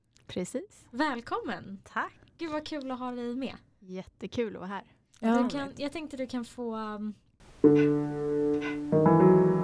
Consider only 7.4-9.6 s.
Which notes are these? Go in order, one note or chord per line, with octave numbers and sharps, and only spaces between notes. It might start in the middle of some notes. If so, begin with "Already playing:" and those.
D3
D#3
E3
F#3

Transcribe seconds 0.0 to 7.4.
Precis. Välkommen! Tack. Gud vad kul att ha dig med. Jättekul att vara här. Ja. Du kan, jag tänkte du kan få um,